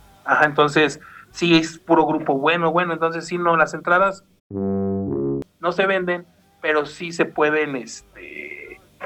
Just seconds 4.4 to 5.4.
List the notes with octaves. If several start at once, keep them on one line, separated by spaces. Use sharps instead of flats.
G2
C#2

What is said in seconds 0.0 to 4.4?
Ajá, entonces sí es puro grupo bueno, bueno, entonces sí no, las entradas